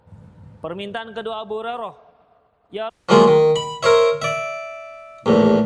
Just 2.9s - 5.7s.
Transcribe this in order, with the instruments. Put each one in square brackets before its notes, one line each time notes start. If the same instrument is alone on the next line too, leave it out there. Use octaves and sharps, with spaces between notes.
[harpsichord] F3 F#3 G#3 A#3 F4
D#3
B5
A#4 C5 C#5 E5
D5 E5
A#1 E2 A2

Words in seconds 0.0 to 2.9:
Permintaan kedua Abu Hurairah ya